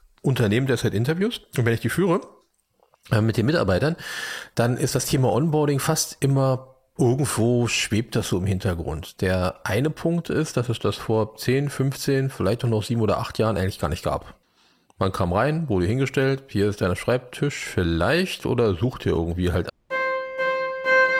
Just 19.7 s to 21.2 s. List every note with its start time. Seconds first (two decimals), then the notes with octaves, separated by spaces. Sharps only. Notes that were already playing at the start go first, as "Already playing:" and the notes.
19.91 C5
20.39 C5
20.85 C5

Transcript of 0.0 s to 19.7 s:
Unternehmen derzeit Interviews und wenn ich die führe, äh, mit den Mitarbeitern, dann ist das Thema Onboarding fast immer irgendwo schwebt das so im Hintergrund. Der eine Punkt ist, dass es das vor 10, 15, vielleicht auch noch sieben oder acht Jahren eigentlich gar nicht gab. Man kam rein, wurde hingestellt, hier ist dein Schreibtisch vielleicht oder sucht dir irgendwie halt